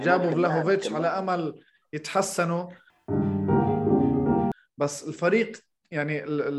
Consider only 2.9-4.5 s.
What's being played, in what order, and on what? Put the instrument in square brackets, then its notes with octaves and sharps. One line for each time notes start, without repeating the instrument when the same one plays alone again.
[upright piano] G2 D#3 G#3
G#2 D#3 A#3 G4 A#4
G#4
E2 C#3 G#3 G4
G#4
G#4
D#3 G3 A#3 G4 A#4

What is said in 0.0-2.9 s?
جابوا فلاهوفيتش على أمل يتحسنوا